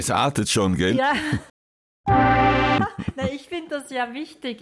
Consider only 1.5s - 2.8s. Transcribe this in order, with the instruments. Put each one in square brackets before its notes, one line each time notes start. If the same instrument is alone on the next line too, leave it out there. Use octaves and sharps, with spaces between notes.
[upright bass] A#1 [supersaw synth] C4 D4 G4 [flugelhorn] G5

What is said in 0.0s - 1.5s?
Es artet schon, gell? Ja,